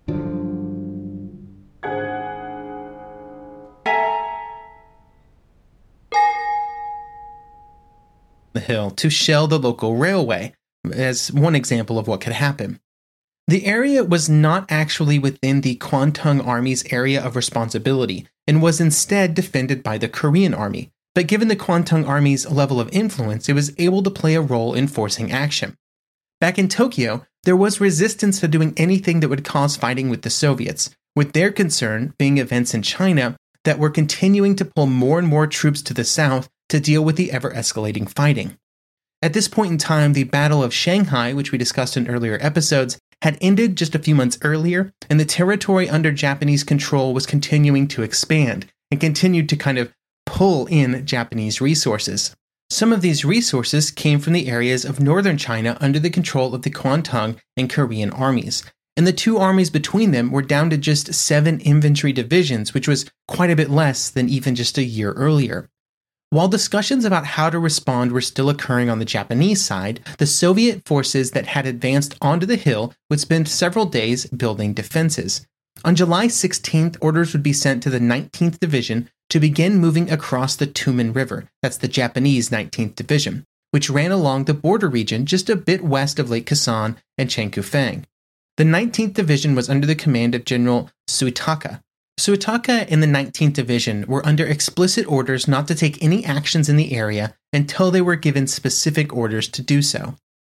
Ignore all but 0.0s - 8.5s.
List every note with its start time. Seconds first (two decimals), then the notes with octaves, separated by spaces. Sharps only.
0.08 G2 D3 F3 F#3
1.83 G#1 D3 G#4 F#5 G#6
3.86 A4 E5 G#5 A#5
6.12 A#4 G#5 A#6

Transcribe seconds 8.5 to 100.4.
the hill to shell the local railway, as one example of what could happen. The area was not actually within the Kwantung Army's area of responsibility and was instead defended by the Korean Army, but given the Kwantung Army's level of influence, it was able to play a role in forcing action. Back in Tokyo, there was resistance to doing anything that would cause fighting with the Soviets, with their concern being events in China that were continuing to pull more and more troops to the south to deal with the ever escalating fighting. At this point in time, the Battle of Shanghai, which we discussed in earlier episodes, had ended just a few months earlier, and the territory under Japanese control was continuing to expand and continued to kind of pull in Japanese resources. Some of these resources came from the areas of northern China under the control of the Kwantung and Korean armies, and the two armies between them were down to just seven infantry divisions, which was quite a bit less than even just a year earlier. While discussions about how to respond were still occurring on the Japanese side, the Soviet forces that had advanced onto the hill would spend several days building defenses. On July 16th, orders would be sent to the 19th Division to begin moving across the Tumen River, that's the Japanese 19th Division, which ran along the border region just a bit west of Lake Khasan and Chenkufeng. The 19th Division was under the command of General Suetaka, Suetaka and the 19th Division were under explicit orders not to take any actions in the area until they were given specific orders to do so.